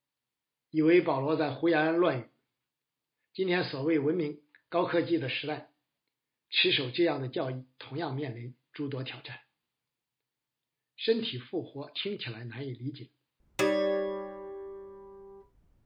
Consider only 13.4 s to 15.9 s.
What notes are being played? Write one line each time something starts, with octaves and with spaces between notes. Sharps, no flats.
G3 D#4 G4 C#5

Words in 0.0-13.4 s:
以为保罗在胡言乱语。今天所谓文明高科技的时代，持守这样的教义同样面临诸多挑战。身体复活听起来难以理解，